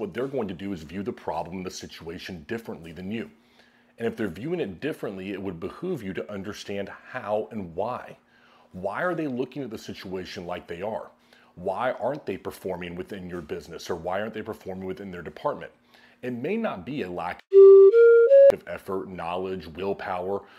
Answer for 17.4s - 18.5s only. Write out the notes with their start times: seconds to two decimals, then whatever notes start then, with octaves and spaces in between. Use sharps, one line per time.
17.52 G4
17.91 A#4
18.28 C#5